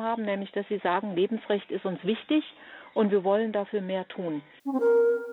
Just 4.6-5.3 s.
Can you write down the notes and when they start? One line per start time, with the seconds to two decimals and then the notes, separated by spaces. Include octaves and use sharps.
4.65 C#4
4.73 C4
4.80 A#4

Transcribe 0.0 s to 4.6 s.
haben, nämlich dass sie sagen, Lebensrecht ist uns wichtig und wir wollen dafür mehr tun.